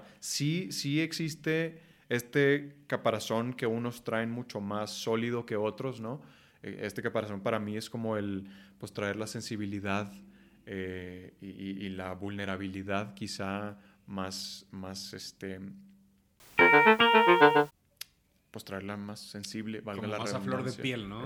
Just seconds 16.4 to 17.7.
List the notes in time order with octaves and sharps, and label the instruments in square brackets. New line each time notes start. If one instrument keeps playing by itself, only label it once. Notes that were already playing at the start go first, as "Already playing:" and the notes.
[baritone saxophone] F2 [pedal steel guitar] A#4
[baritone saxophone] D3
A3
[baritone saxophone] A#3 [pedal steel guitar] A#4
[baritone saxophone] A3
F3
D3
D3